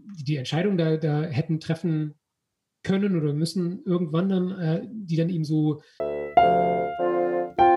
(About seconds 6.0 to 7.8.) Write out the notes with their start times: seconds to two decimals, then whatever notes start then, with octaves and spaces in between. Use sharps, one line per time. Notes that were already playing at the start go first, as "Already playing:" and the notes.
Already playing: D2 E5
6.37 D2 C3 F3 F5
6.98 D3 F3 C4 F4
7.59 C4 F4 G5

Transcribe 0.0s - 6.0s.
die Entscheidung da, da hätten treffen können oder müssen irgendwann dann, äh, die dann eben so